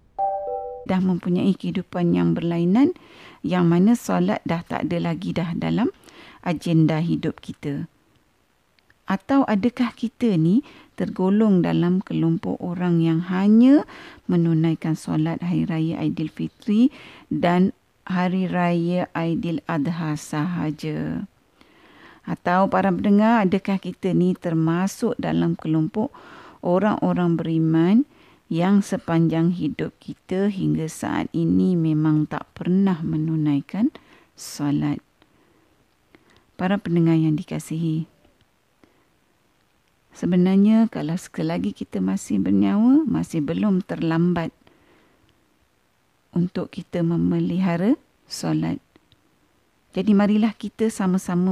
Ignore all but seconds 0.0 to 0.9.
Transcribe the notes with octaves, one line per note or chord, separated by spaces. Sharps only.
D5 G5
B4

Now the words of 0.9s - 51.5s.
dah mempunyai kehidupan yang berlainan yang mana solat dah tak ada lagi dah dalam agenda hidup kita. Atau adakah kita ni tergolong dalam kelompok orang yang hanya menunaikan solat Hari Raya Aidilfitri dan Hari Raya Aidil Adha sahaja. Atau para pendengar, adakah kita ni termasuk dalam kelompok orang-orang beriman yang sepanjang hidup kita hingga saat ini memang tak pernah menunaikan solat. Para pendengar yang dikasihi, Sebenarnya kalau sekali lagi kita masih bernyawa, masih belum terlambat untuk kita memelihara solat. Jadi marilah kita sama-sama